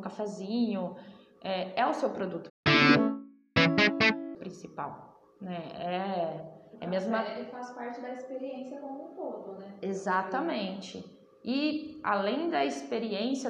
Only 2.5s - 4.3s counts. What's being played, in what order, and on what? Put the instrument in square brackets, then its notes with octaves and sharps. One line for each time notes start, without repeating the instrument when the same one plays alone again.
[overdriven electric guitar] D3 [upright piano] E4
[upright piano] D4
C#4
B3 D4
A3 C#4
[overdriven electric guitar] E3 [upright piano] C#4 E4
[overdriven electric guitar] G#3
A3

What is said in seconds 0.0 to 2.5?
cafezinho, é, é o seu produto